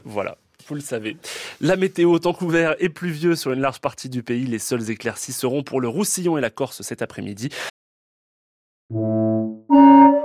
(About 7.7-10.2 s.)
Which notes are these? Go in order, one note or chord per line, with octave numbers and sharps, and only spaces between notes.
A2
C#4 D5 A#5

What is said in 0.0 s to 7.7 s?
Voilà vous le savez. La météo, temps couvert et pluvieux sur une large partie du pays. Les seuls éclaircies seront pour le Roussillon et la Corse cet après-midi.